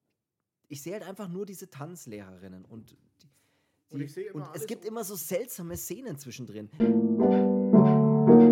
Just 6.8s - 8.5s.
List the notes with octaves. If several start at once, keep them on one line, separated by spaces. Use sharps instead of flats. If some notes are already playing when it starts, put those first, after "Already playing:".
Already playing: A2 F3 A#3 D4
G3 B3 D4
D3 F#3 A3
A#2 F#3 A#3 D#4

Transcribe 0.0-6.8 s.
ich sehe halt einfach nur diese Tanzlehrerinnen und und, und es gibt immer so seltsame Szenen zwischendrin.